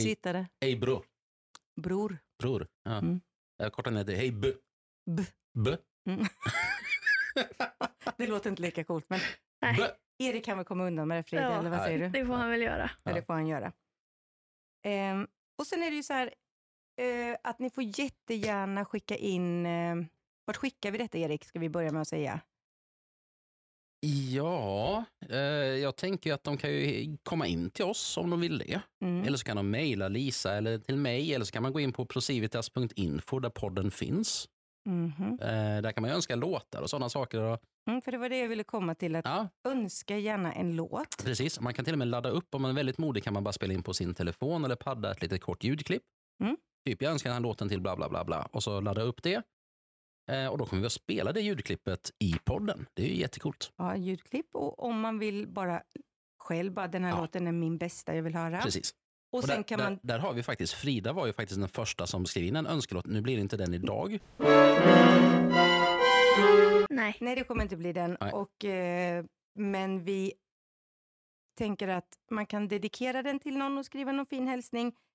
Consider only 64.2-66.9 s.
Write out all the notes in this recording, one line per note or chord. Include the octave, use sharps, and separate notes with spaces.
D3 E4 C#5
E3 F3 G3 B3 D#4 C#5
F3 F5 B5
B4 G5 B5 C6
G3 G#4